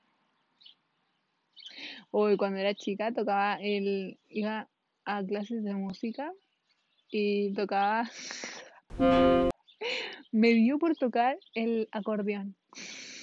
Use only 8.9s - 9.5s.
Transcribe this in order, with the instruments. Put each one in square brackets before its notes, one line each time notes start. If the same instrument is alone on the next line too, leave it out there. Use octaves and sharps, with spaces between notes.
[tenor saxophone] F3 [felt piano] C4
[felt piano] G4